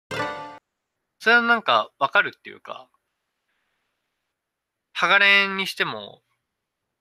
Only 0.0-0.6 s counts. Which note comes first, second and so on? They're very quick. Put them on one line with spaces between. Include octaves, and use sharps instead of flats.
C5 F5 B4 D4 F#5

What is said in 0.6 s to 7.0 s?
それはなんかわかるっていうか、鋼にしても、